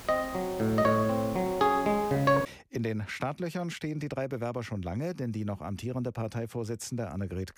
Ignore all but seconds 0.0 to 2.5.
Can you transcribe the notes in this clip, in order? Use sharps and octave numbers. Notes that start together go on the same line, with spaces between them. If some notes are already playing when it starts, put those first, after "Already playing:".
C4 D#5
F#3
A2
D#5
A2 C#5
C4
F#3
C#4 G#4
G#3
C#3
C#5